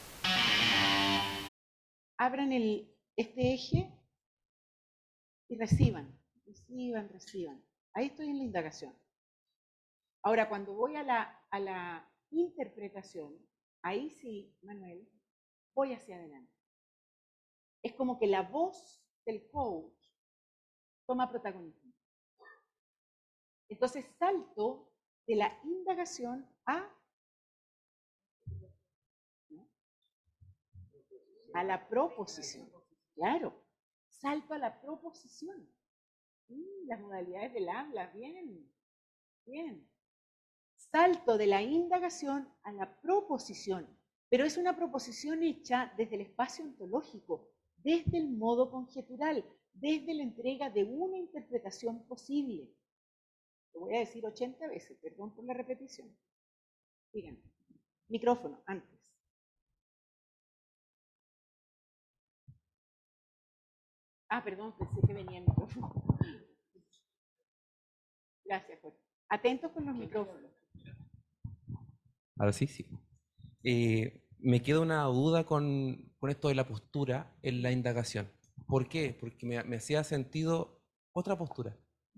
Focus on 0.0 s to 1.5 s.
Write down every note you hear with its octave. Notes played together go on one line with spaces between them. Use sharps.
F#3
A#2
G#2
A#2
G2